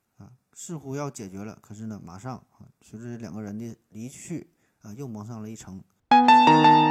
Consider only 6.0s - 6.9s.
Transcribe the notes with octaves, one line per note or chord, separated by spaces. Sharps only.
B3 G#5
A5
D#3 A#5
A5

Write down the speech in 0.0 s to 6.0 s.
啊，似乎要解决了。可是呢，马上啊，随着两个人的离去，啊，又蒙上了一层。